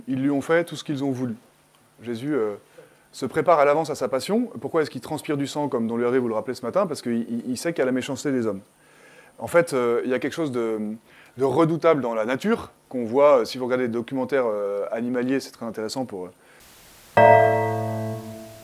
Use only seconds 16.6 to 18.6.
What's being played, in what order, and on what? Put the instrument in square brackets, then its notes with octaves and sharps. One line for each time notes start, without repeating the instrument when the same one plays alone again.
[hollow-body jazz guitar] A2 A3 [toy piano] D5 F5 A#5 [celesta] E5